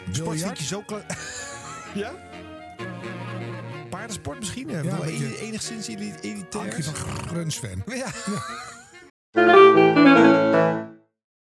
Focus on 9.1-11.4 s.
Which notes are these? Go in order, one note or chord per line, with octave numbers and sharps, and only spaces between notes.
A2 F4
F4
A2 G4
E3 G4
E3 D4
C#4
A2 A#3
C#4
A2
E3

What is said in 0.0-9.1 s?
sport vind je zo... ja? Paardensport misschien? Ja, wel een beetje- enigszins eli- elitair. Ankie van Grunsven. Ja.